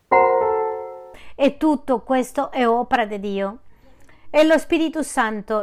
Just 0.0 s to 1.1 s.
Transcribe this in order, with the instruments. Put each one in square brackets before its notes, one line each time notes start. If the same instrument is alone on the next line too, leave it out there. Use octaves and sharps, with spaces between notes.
[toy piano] F#4 C5 F#5 A#5 [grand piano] A#4
[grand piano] A4